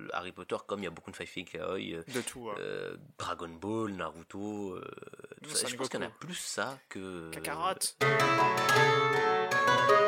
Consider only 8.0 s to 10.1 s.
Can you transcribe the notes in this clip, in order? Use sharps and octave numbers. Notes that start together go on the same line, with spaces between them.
C#3 A3
E4
F#3 A3
A4
G#4
C#3 A4
F#3 A3
B2 C#5
B4
C#5
G#3 D#5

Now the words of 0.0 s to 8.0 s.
Harry Potter, comme il y a beaucoup de fanfic yaoi euh, De tout. ouais. euh, Dragon Ball, Naruto. tout ça. Je pense qu'il y en a plus ça que Kakarot.